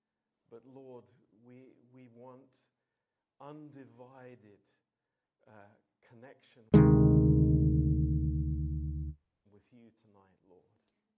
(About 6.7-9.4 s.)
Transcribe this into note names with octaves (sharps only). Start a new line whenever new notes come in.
D2 C3 D#3 G#3